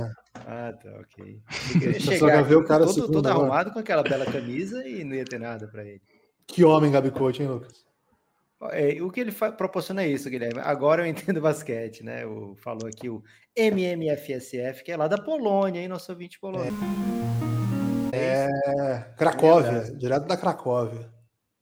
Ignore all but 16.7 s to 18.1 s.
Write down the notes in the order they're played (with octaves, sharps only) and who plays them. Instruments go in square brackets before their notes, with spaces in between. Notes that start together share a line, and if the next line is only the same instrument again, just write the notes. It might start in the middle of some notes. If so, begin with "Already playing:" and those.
Already playing: [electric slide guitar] G#3
G3 F4
A#3
A#2
A#2 D#4
G3
C#4
A#3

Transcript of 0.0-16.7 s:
amanhã. Ah, tá, ok. chegar ver o cara todo, todo arrumado com aquela bela camisa e não ia ter nada para ele. Que homem, Gabi Coach, hein, Lucas? É, o que ele proporciona é isso, Guilherme. Agora eu entendo basquete, né? O, falou aqui o MMFSF, que é lá da Polônia, hein? Nosso ouvinte polonês.